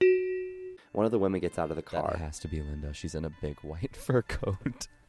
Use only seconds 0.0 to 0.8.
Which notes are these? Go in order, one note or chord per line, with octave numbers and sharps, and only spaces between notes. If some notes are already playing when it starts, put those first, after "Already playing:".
F#4